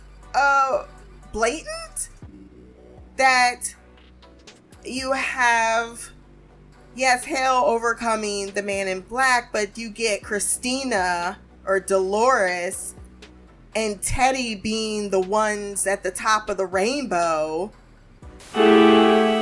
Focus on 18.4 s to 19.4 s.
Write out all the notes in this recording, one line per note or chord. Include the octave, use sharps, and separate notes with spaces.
A3 E4 G4 G#4 E5 F#5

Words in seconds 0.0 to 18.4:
uh, blatant that you have yes Hale overcoming the man in black but you get christina or dolores and teddy being the ones at the top of the rainbow